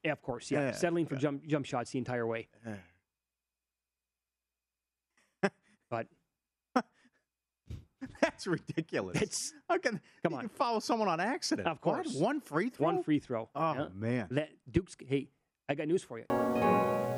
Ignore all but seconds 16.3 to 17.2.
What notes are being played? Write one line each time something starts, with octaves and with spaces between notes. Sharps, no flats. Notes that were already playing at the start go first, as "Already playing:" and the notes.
Already playing: B2 A#3 C#4 C#5
D#5
B2 G#3 C#4 C#5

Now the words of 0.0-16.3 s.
Yeah, of course, yeah. Yeah. Settling for jump jump shots the entire way. But That's ridiculous. It's- How can come you on. follow someone on accident? Of course. What? one free throw. one free throw. Oh Yeah. man, That Duke's hey, I got news for you.